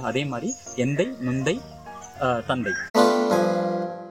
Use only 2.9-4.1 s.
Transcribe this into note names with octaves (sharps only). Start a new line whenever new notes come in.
A3 B3 D4 F4 G4
G2 F3 G#5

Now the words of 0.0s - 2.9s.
அதே மாதிரி எந்தை நுந்தை தந்தை.